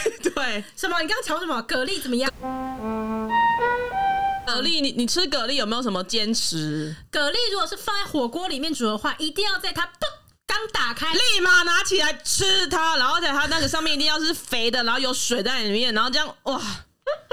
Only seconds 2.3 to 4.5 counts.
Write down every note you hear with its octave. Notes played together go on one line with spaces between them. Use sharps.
C4
A3
A#5
B4
G5